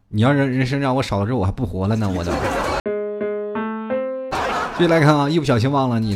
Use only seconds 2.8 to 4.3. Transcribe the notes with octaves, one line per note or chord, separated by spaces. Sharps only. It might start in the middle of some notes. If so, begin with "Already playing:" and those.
G#3
G#3
A3
C4